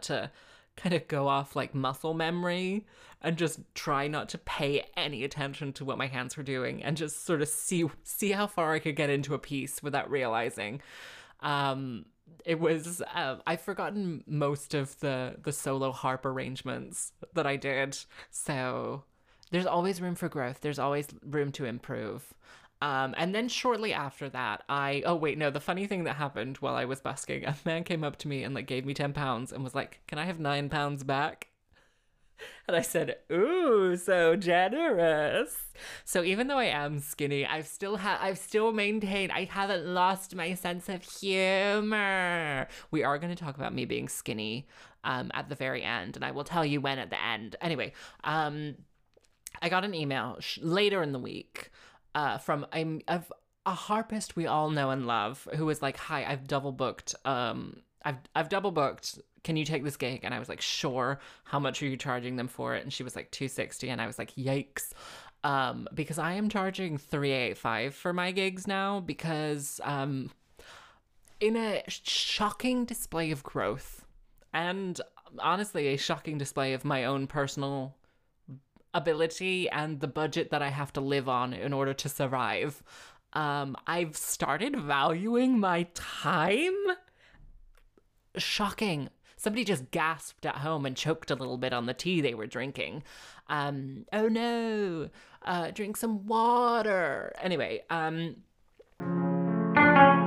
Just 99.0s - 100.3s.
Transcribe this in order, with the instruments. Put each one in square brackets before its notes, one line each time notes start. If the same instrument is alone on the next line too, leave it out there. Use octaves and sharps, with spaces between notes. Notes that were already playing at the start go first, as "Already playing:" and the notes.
Already playing: [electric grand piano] C#3 F3
C#3
A3
[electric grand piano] F3 [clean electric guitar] D4
[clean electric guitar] C#4
[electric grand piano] C#3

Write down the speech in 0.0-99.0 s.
to kind of go off like muscle memory and just try not to pay any attention to what my hands were doing and just sort of see see how far I could get into a piece without realizing. Um, it was uh, I've forgotten most of the the solo harp arrangements that I did, so there's always room for growth. There's always room to improve. Um, and then shortly after that, I oh wait no, the funny thing that happened while I was busking, a man came up to me and like gave me ten pounds and was like, "Can I have nine pounds back?" And I said, "Ooh, so generous." So even though I am skinny, I've still ha- I've still maintained I haven't lost my sense of humor. We are going to talk about me being skinny um at the very end, and I will tell you when at the end. Anyway, um I got an email sh- later in the week uh, from a, a harpist we all know and love who was like, "Hi, I've double booked. Um, I've I've double booked. Can you take this gig?" And I was like, "Sure. How much are you charging them for it?" And she was like, 260 and I was like, "Yikes." Um, because I am charging 385 for my gigs now because um in a shocking display of growth and honestly a shocking display of my own personal ability and the budget that I have to live on in order to survive. Um, I've started valuing my time. Shocking. Somebody just gasped at home and choked a little bit on the tea they were drinking. Um, oh no, uh, drink some water. Anyway, um,